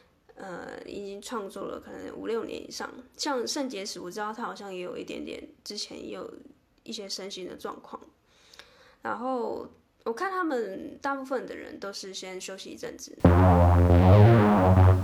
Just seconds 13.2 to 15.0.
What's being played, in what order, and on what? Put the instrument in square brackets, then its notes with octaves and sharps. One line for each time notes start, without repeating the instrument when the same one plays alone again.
[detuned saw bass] F2
F#2
F2
F2
F#2
G#2
A#2
G#2
F#2
F#2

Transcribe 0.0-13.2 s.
呃已经创作了可能五六年以上。像肾结石，我知道他好像也有一点点，之前也有一些身心的状况。然后我看他们大部分的人都是先休息一阵子。